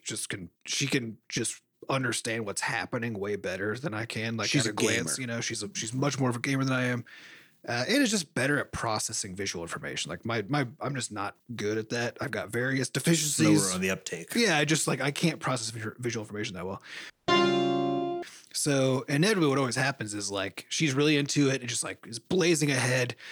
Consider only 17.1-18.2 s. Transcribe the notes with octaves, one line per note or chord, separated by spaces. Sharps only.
C#3 F#3 G3 F4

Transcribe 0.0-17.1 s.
just can she can just understand what's happening way better than I can. Like She's at a a, glance, gamer. you know, she's a, she's much more of a gamer than I am. Uh, and is just better at processing visual information. Like my my, I'm just not good at that. I've got various deficiencies. Slower on the uptake. Yeah, I just like I can't process visual information that well.